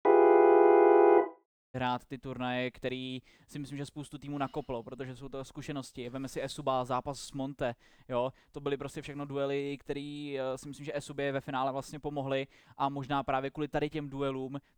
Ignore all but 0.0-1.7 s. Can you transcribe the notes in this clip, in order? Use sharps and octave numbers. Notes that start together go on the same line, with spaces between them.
E4 F4 G4 G#4 B4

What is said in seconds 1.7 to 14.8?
hrát ty turnaje, který si myslím, že spoustu týmů nakoplo, protože jsou to zkušenosti. Veme si Esuba, zápas s Monte, jo, to byly prostě všechno duely, který eh, si myslím, že Esubě ve finále vlastně pomohly a možná právě kvůli tady těm duelům